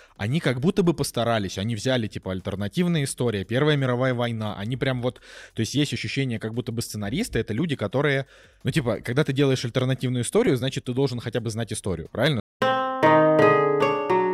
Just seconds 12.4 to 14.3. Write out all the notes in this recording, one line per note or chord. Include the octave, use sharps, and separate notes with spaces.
C4
D#3 D#4
D3 G#4
D4 C#5
F#3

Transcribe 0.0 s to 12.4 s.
они как будто бы постарались, они взяли типа альтернативная история, Первая мировая война, они прям вот, то есть есть ощущение, как будто бы сценаристы это люди, которые, ну типа, когда ты делаешь альтернативную историю, значит ты должен хотя бы знать историю, правильно,